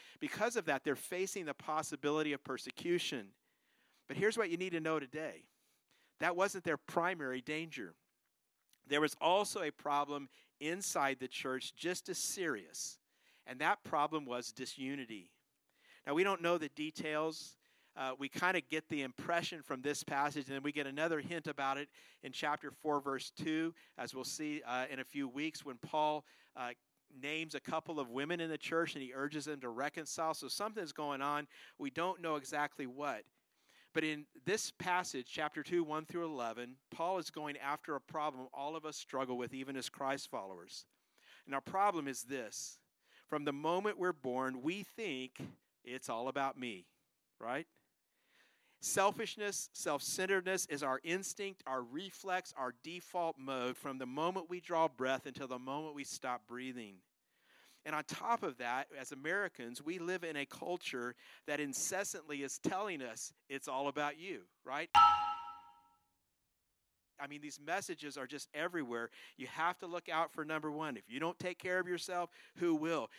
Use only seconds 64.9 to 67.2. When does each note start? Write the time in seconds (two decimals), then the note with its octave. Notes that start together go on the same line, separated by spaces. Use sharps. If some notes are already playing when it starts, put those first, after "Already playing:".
64.95 G#5 A#5 E6